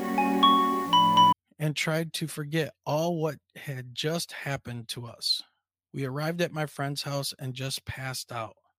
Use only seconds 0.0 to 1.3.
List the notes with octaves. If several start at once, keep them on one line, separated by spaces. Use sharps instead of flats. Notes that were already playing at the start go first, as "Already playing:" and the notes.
Already playing: G3 A#3 C#4 F#4
G#5
C#6
A2 F3 A3 D4 B5
B5